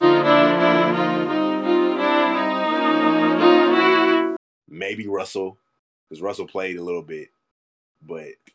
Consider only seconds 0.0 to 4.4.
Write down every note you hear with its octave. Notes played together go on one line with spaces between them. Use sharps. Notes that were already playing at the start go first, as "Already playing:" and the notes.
Already playing: D3 F3 A#3 D#4 F4
D4 E4
D4 E4
D#4 F4
G3 C4 D#4
D#4 F4
D4 E4
D#4
F3 A#3 C#4
D#4 F4
E4 F#4